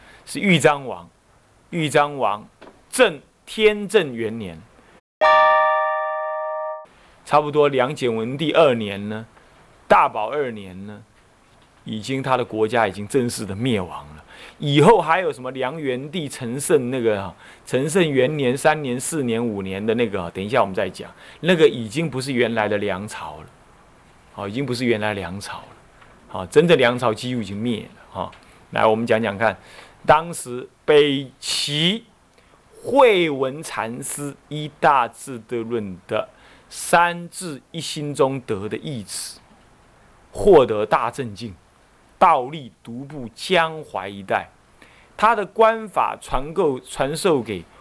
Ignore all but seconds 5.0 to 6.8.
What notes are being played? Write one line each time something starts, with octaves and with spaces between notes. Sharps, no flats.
D#5 G5 A#5 D6 A6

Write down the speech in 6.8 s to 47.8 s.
差不多梁简文帝二年呢，大宝二年呢，已经他的国家已经正式的灭亡了。以后还有什么梁元帝、陈胜那个陈胜元年、三年、四年、五年的那个，等一下我们再讲。那个已经不是原来的梁朝了，好，已经不是原来梁朝了。好，真的梁朝几乎已经灭了。哈，来我们讲讲看，当时北齐慧文禅师一大智的论的。三字一心中得的义词，获得大正境，倒立独步江淮一带。他的官法传够传授给